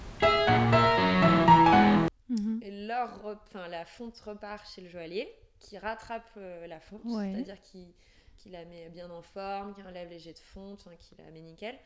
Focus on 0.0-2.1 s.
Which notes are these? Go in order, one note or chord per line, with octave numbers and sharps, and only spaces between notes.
G#4 E5
A#2 F#5
A#4 E5
F#3
E3 E5
E3 A#5
G#5
G#3 F#5